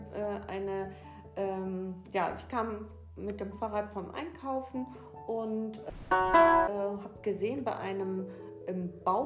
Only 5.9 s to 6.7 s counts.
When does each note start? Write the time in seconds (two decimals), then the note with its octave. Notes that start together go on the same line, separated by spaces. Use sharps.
6.11 F#3
6.34 E4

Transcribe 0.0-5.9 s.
äh, eine ähm, ja, ich kam mit dem Fahrrad vom Einkaufen und äh,